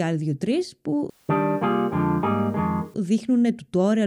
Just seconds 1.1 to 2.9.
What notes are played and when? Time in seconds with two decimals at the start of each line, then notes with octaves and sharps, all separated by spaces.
1.29 D#3 G3 D4
1.61 C3 G3 A#3 F4 G#4
1.92 F2 D3 F3 G#3
2.23 G#2 G3 A#3 D#4 G#4
2.54 F2 D#3 G#3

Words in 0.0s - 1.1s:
άλλοι δύο-τρεις που